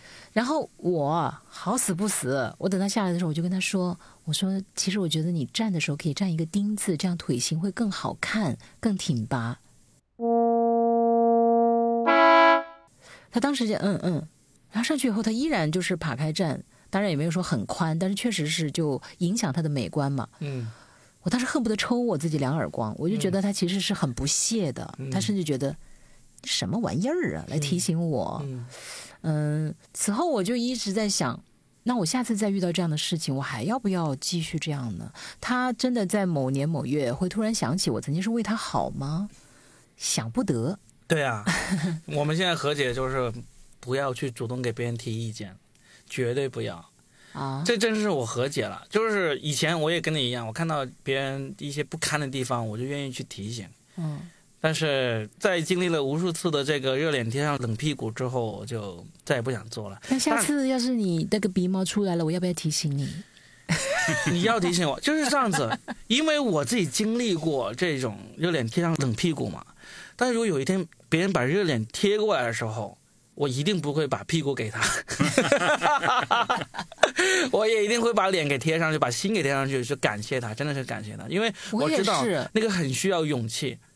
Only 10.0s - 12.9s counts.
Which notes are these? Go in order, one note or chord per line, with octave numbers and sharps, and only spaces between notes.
A#3
C#4 E4